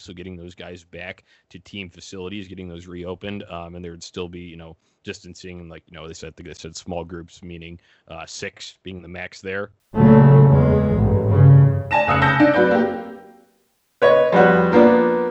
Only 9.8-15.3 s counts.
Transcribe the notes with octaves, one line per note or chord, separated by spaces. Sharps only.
C#2 A#2 C#3 F#3 A3
E2 G#3
A1 G2
G2 C#3
D5 G#5 A5 A#6 E7
F1 C#3 D#6 E6 F#6 C#7
G#5 A5 E6 G6 A#6
D4
F#3 C4 B4 D5 G6
A#3 G4
B4 C#5 D#5
F2 G3 B3 F#4
F3 A#3 B3 D4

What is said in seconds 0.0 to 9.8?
So getting those guys back to team facilities, getting those reopened, um, and there would still be you know distancing and like you know they said they said small groups meaning uh, six being the max there.